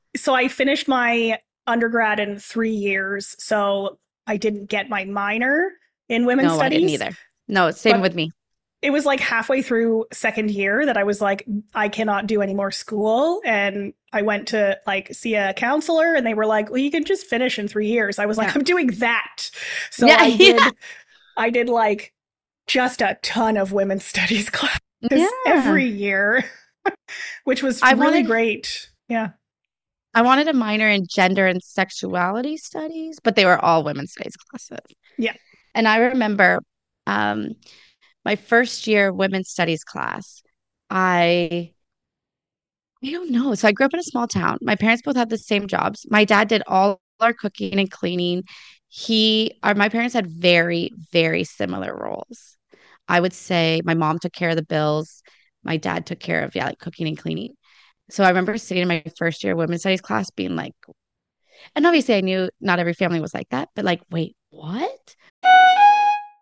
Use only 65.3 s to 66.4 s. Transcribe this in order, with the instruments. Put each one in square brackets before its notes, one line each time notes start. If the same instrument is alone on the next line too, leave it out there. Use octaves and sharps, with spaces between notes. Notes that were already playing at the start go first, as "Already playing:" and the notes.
[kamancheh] F#5
G#5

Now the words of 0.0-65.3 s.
So I finished my undergrad in three years. So I didn't get my minor in women's no, studies. I didn't either. No, same with me. It was like halfway through second year that I was like, I cannot do any more school. And I went to like see a counselor and they were like, well, you can just finish in three years. I was like, yeah. I'm doing that. So yeah, I did, yeah. I did like just a ton of women's studies classes every year, which was I really wanted, great. Yeah. I wanted a minor in gender and sexuality studies, but they were all women's studies classes. Yeah. And I remember um, my first year women's studies class, I I don't know. So I grew up in a small town. My parents both had the same jobs. My dad did all our cooking and cleaning. He our my parents had very, very similar roles. I would say my mom took care of the bills. My dad took care of yeah, like cooking and cleaning. So I remember sitting in my first year women's studies class being like, and obviously I knew not every family was like that, but like, wait, what?